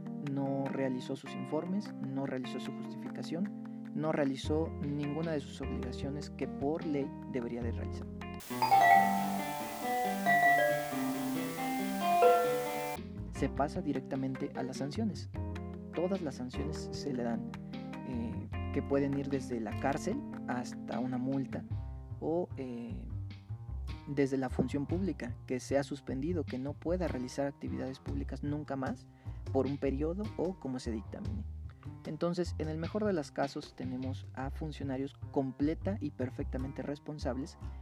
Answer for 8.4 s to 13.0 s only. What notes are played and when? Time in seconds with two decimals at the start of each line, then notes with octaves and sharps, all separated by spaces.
8.50 B2
8.62 A5
8.71 A4 G5
8.81 F5
8.91 G2 G5
9.17 D3
9.39 D4
9.60 A2
9.82 B3
10.04 G3
10.26 D3 F5
10.43 F5
10.48 D3
10.58 D5
10.70 D3
10.92 C3
11.14 C3
11.35 E3
11.58 C4
11.79 G3
12.01 F4
12.22 A3 B4
12.44 D3
12.66 D4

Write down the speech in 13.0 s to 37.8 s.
Se pasa directamente a las sanciones. Todas las sanciones se le dan, eh, que pueden ir desde la cárcel hasta una multa o eh, desde la función pública, que sea suspendido, que no pueda realizar actividades públicas nunca más por un periodo o como se dictamine. Entonces, en el mejor de los casos tenemos a funcionarios completa y perfectamente responsables